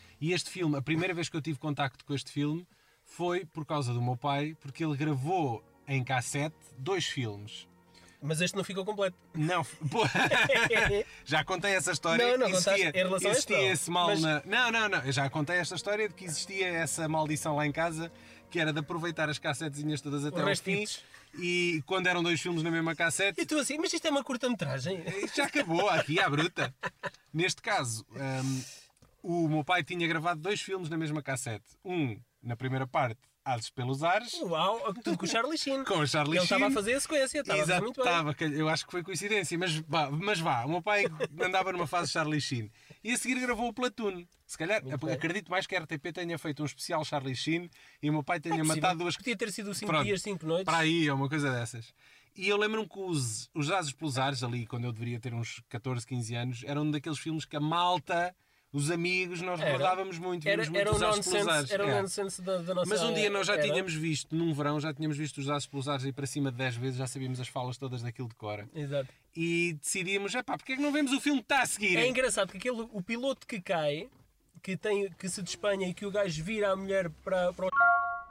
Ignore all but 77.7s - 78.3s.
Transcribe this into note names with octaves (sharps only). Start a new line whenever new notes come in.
F5 C#6 F6